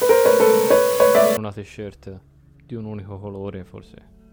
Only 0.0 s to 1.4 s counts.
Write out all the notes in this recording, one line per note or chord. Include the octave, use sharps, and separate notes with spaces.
B4
A#4 C5
B4 C#5
A4 B4
B4 C#5
B4 C#5
D5 E5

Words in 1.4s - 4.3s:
una t-shirt di un unico colore forse